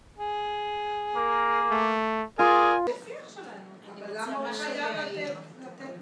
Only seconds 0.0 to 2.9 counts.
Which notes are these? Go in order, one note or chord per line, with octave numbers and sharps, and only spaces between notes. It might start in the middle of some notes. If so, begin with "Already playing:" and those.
G#4
A#3 A#4
A3
F4 G#4 A#4 D5 G#5